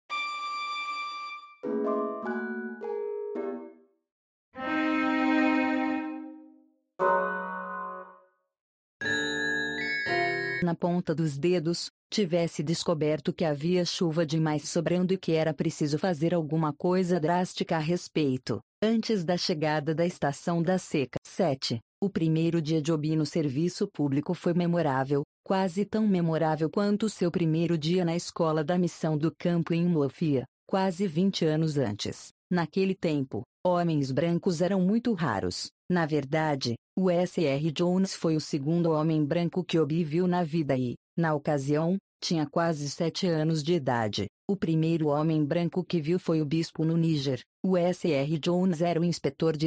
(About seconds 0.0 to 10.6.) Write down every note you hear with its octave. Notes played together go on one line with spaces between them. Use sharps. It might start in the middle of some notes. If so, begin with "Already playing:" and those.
D6
A3 A#3 C#4 E4 G#4 B4
D#5 E5 C6 D6
A3 A#3 F#4 G#5 F#6
G#4 A#4 G#5
B3 E4 G4 D5
C4 D#4
F#3 G#3 B4 D#6
D#2 D3 G#6 A6
B6 C#7
C3 E3 F4 A#6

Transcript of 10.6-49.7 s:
na ponta dos dedos, tivesse descoberto que havia chuva demais sobrando e que era preciso fazer alguma coisa drástica a respeito, antes da chegada da estação da seca. 7. O primeiro dia de Obi no serviço público foi memorável, quase tão memorável quanto seu primeiro dia na escola da missão do campo em Mofia, quase 20 anos antes. Naquele tempo, homens brancos eram muito raros. Na verdade, o S.R. Jones foi o segundo homem branco que Obi viu na vida e, na ocasião, tinha quase sete anos de idade. O primeiro homem branco que viu foi o bispo no Níger. O S.R. Jones era o inspetor de